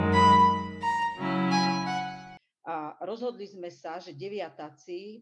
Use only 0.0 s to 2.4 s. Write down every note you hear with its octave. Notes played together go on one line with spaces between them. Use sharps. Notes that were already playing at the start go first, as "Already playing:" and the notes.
Already playing: F#2 D#3 G#3
B5
A#5
C#3 F#3 C#4 E4
G#5
F#5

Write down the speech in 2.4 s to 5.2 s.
A rozhodli sme sa, že deviatáci,